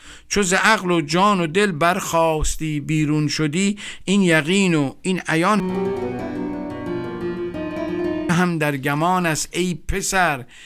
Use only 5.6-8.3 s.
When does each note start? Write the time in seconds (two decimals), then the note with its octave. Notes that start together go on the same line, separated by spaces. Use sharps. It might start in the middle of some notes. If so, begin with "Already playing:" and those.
Already playing: F#3
5.69 B2
5.74 G4
5.85 B2
5.97 F#4
6.02 B3
6.19 D4 E4
6.35 F#3
6.53 D4
6.70 B2
6.86 F3
7.04 A#3
7.21 F3
7.37 F3
7.54 F3 D#4
7.71 D#4
7.76 E4
7.88 F3
7.99 F4
8.04 D#4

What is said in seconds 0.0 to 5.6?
چو ز عقل و جان و دل برخواستی بیرون شدی این یقین و این عیان